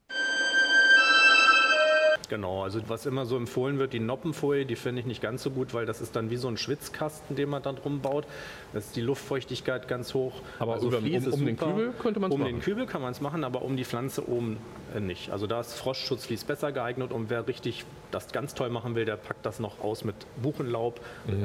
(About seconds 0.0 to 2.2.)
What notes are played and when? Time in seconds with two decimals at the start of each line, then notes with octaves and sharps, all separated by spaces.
0.12 G6
0.98 E6
1.71 D#5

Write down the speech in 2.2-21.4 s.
Genau, also was immer so empfohlen wird, die Noppenfolie, die finde ich nicht ganz so gut, weil das ist dann wie so ein Schwitzkasten, den man da drum baut. Da ist die Luftfeuchtigkeit ganz hoch. Also Aber über- Vlies um- ist um den. Kübel könnte man's Um machen. den Kübel kann man es machen, aber um die Pflanze oben äh, nicht. Also da ist Frostschutzvlies besser geeignet und wer richtig das ganz toll machen will, der packt das noch aus mit Buchenlaub Mhm.